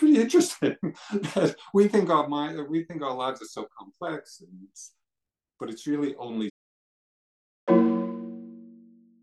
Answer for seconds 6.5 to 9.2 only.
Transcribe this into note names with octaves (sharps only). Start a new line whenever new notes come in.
F#3 A#3 E4 F4 A#4 C#5